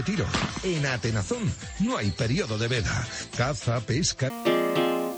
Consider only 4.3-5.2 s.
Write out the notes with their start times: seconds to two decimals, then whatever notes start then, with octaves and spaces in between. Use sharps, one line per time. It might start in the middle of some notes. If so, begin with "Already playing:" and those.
Already playing: A#3
4.45 F3 G#3 C4 D5
4.75 F3 G#3 C4